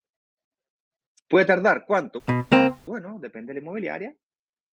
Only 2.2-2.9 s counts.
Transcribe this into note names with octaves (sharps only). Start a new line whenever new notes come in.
B2
C#2 A#3 C4